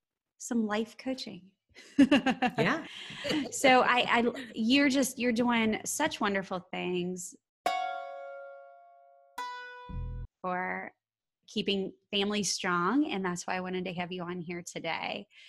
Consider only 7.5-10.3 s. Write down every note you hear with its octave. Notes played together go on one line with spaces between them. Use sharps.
C#5 F5 F#5 C#6
B4
E1 F3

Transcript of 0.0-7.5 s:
some life coaching. yeah. so I, I you're just you're doing such wonderful things